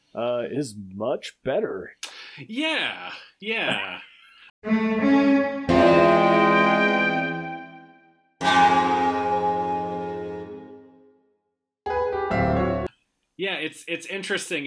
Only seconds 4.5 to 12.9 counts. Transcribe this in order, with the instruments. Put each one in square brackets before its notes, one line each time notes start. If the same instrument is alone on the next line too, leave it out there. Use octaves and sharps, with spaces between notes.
[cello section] A3
C#4
[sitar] E2 [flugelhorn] G#3 [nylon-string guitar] C4 F4 [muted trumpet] G5
[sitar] F2 G#2 G#3
[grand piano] G#4 B4
G4
D1 C4 E5 F5
F#4 C#5